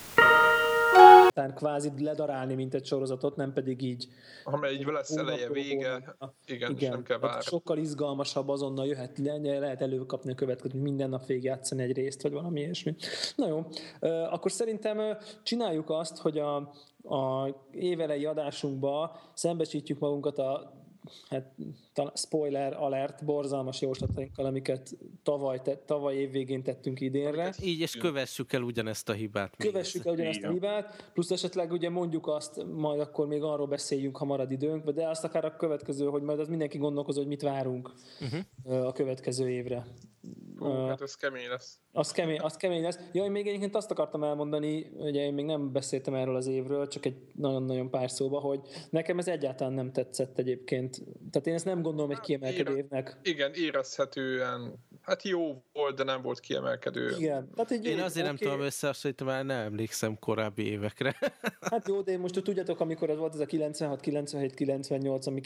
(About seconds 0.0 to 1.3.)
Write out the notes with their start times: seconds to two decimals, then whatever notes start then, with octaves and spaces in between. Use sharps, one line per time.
0.18 A#4 D#5
0.95 F#4 F#5 G#5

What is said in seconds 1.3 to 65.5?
után kvázi ledarálni, mint egy sorozatot, nem pedig így. Ha így lesz eleje, vége, igen, igen. nem kell várni. Sokkal izgalmasabb azonnal jöhet, lehet előkapni a következő, minden nap végigjátszani egy részt, vagy valami ilyesmi. Na jó, akkor szerintem csináljuk azt, hogy a, a évelei adásunkba szembesítjük magunkat a hát spoiler alert, borzalmas javaslatainkkal, amiket tavaly, te, tavaly évvégén tettünk idénre. Így, és kövessük el ugyanezt a hibát. Kövessük el ugyanezt a hibát, plusz esetleg ugye mondjuk azt, majd akkor még arról beszéljünk, ha marad időnk, de azt akár a következő, hogy majd az mindenki gondolkozó, hogy mit várunk uh-huh. a következő évre. Hú, uh, hát ez kemény lesz. Az kemény, az kemény lesz. Ja, én még egyébként azt akartam elmondani, ugye én még nem beszéltem erről az évről, csak egy nagyon-nagyon pár szóba, hogy nekem ez egyáltalán nem tetszett egyébként. Tehát én ezt nem gondolom egy kiemelkedő Ére, évnek. Igen, érezhetően, hát jó volt, de nem volt kiemelkedő. Igen. Tehát egy én azért okay. nem tudom összehasonlítani, mert nem emlékszem korábbi évekre. hát jó, de én most tudjátok, amikor ez volt ez a 96, 97, 98, amik